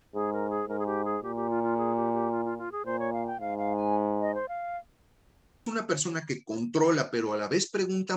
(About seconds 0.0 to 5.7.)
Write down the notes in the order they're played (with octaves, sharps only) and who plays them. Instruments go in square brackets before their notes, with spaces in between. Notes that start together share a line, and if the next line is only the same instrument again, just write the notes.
[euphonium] G#2 [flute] G#4
[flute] A#4
G#4
[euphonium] G#2 [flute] A#4
[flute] G#4
G4
G#4
[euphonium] A#2 [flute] G4
[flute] G4
F4
F4
G#4
G4
G4
F4
F4
F4
G#4
[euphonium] A#2 [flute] C5
[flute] C#5
F5
G5
[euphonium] G#2 [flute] F5
[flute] F5
G#5
D#5
C5
F5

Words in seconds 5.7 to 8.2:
una persona que controla, pero a la vez pregunta